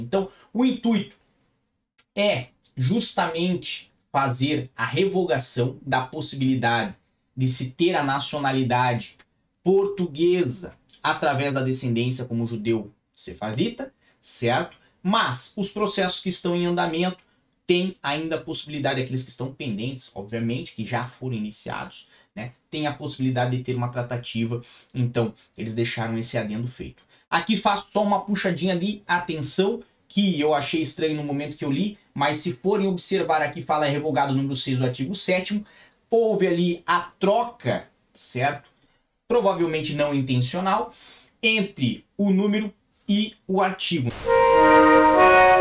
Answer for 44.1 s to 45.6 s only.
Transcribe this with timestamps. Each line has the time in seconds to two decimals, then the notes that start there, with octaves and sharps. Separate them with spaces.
44.25 A#4 C5
44.54 D#4
45.16 F#4 C#5 D#5 A#5